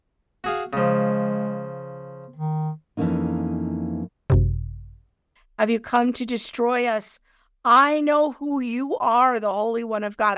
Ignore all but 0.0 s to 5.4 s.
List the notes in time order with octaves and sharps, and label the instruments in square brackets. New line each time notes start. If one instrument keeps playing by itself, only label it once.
[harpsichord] F#4 G#4 F5
[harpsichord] C#3 F3 [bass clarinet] G#3
[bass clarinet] D#3
[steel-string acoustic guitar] F2 E3 G#3 A#3 C#4 D#4
[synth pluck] G#1 F#2 C3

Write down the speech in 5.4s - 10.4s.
Have you come to destroy us? I know who you are, the Holy One of God.